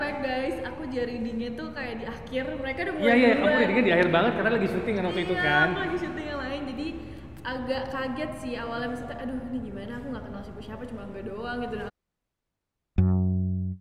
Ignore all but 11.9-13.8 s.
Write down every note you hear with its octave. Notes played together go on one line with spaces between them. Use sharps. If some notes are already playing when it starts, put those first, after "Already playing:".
F#2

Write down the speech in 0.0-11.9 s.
fact guys, aku jadi readingnya tuh kayak di akhir, mereka udah mulai Iya iya, kamu duluan. readingnya di akhir banget karena lagi syuting kan waktu itu Iya, kan. aku lagi syuting yang lain, jadi agak kaget sih awalnya maksudnya, aduh ini gimana aku nggak kenal siapa-siapa cuma Angga doang gitu, dan